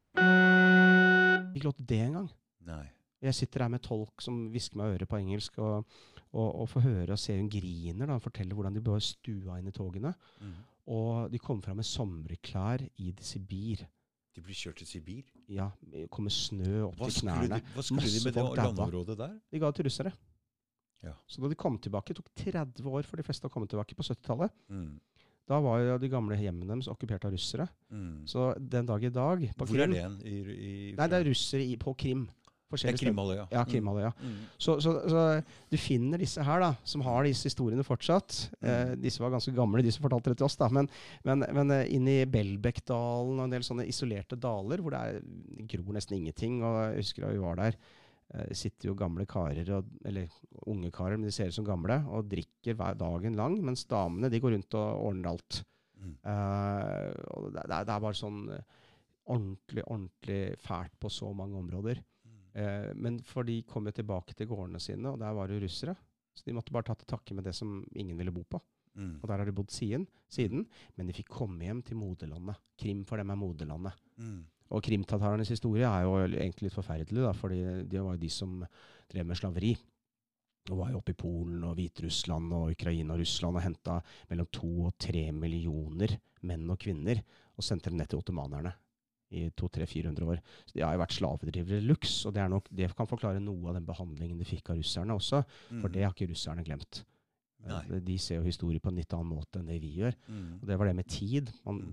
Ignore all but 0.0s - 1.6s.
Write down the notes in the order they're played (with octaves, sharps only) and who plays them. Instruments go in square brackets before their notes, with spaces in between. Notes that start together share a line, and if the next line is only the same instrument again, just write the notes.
[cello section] F#3 [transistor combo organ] F#4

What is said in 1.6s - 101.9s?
ikke lov til det engang. Nei. Jeg sitter her med tolk som hvisker meg i øret på engelsk, og, og, og får høre og se hun griner da hun forteller hvordan de bare stua inn i togene. Mm. Og de kom fram med sommerklær i Sibir. De blir kjørt til Sibir. Ja, det kommer snø opp Hva til knærne. de, hva skulle de med det landområdet der? De ga til russere. Ja. Så da de kom tilbake, det tok 30 år for de fleste å komme tilbake på 70-tallet. Mm. Da var jo de gamle hjemmene deres okkupert av russere. Mm. Så den dag i dag på Hvor er det igjen? I, i, Nei, det er russere i, på Krim. Det er. Krimhalvøya. Ja, Krimhalvøya. Mm. Så, så, så du finner disse her, da, som har disse historiene fortsatt. Eh, Mm. disse var ganske gamle, de som fortalte det til oss, da. Men, men, men eh, inn i Belbekdalen og en del sånne isolerte daler hvor det er, gror nesten ingenting. Og jeg husker da vi var der, Det sitter jo gamle karer, og, eller unge karer, men de ser ut som gamle, og drikker hver dagen lang, mens damene de går rundt og ordner alt. Mm. Eh, og det, det er- er bare sånn eh, ordentlig, ordentlig fælt på så mange områder. Eh, men for de kom jo tilbake til gårdene sine, og der var det russere. Så de måtte bare ta til takke med det som ingen ville bo på. Mm. Og der har de bodd siden, siden. Men de fikk komme hjem til moderlandet. Krim for dem er moderlandet. Mm. Og krimtatarenes historie er jo egentlig litt forferdelig, da, fordi det var jo de som drev med slaveri. Og var jo oppe i Polen og Hviterussland og Ukraina og Russland og henta mellom to og tre millioner menn og kvinner og sendte dem ned til ottomanerne i 200-400 år. Så de har jo vært slavedrivere lux, og det, er nok, det kan forklare noe av den behandlingen de fikk av russerne også, for Mm. det har ikke russerne glemt. Nei. Eh, De ser jo historie på en litt annen måte enn det vi gjør. Mm. Og det var det med tid. Man Mm.